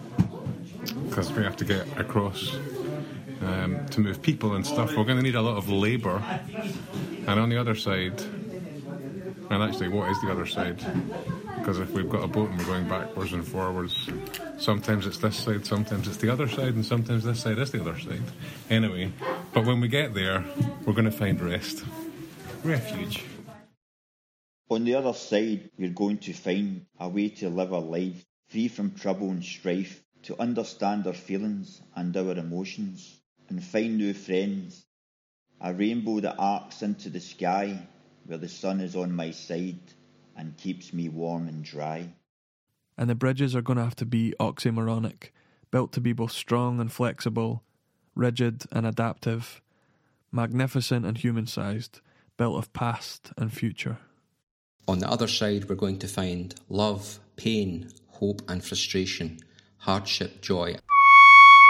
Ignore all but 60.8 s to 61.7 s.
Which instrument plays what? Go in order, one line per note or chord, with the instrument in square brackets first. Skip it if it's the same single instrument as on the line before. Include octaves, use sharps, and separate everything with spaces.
[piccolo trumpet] C#6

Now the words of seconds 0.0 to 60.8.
because we have to get across um, to move people and stuff. We're going to need a lot of labour. And on the other side, and actually, what is the other side? Because if we've got a boat and we're going backwards and forwards, sometimes it's this side, sometimes it's the other side, and sometimes this side is the other side. Anyway, but when we get there, we're going to find rest, refuge. On the other side, we're going to find a way to live a life free from trouble and strife, to understand our feelings and our emotions, and find new friends. A rainbow that arcs into the sky, where the sun is on my side and keeps me warm and dry. And the bridges are going to have to be oxymoronic, built to be both strong and flexible, rigid and adaptive, magnificent and human sized, built of past and future. On the other side, we're going to find love, pain, hope, and frustration, hardship, joy,